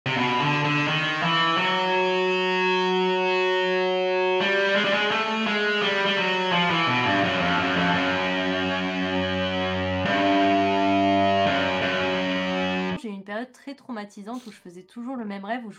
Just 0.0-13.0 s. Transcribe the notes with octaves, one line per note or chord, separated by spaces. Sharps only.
C3
B2
D3
D3
D#3
E3
F#3
G3
G#3
G3
G#3
A3
G#3
G3
G3
F#3
F3
E3
B2
G2
F#2
F2
F#2
F2
F#2
G2
F#2
F#2